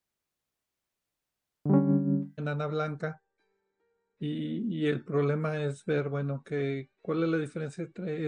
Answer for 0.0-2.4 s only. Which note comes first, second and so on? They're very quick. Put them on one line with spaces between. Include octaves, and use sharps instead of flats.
D3 G3 C#4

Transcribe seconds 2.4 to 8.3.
enana blanca y, el problema es ver, bueno, que, cuál es la diferencia entre